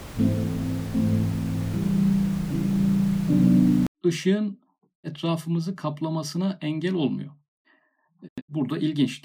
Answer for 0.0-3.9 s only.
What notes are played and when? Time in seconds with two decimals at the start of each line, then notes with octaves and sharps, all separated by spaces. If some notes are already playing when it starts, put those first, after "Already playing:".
0.17 G#2 E3 A3 C4
0.94 G#2 E3 A3 C4
1.73 C#3 E3 G3
2.50 C#3 E3 G3
3.28 C3 D#3 F#3 B3 D4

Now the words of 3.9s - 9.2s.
ışığın etrafımızı kaplamasına engel olmuyor. E, burada ilginç.